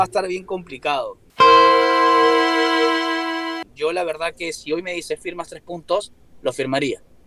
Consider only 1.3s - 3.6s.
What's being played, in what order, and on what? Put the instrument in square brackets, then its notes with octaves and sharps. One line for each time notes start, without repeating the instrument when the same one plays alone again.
[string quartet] E4 F#5 C6 [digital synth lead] A#4 [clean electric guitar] C5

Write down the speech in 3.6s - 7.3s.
Yo la verdad que si hoy me dice firmas tres puntos, lo firmaría.